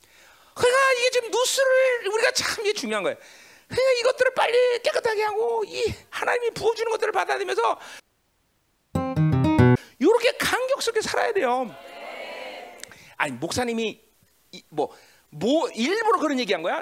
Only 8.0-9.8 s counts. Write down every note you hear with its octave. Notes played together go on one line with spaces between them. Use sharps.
C4
D#3
C3
D#4
B2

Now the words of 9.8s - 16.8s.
이렇게 간격스럽게 살아야 돼요. 아니 목사님이 뭐뭐 뭐 일부러 그런 얘기한 거야?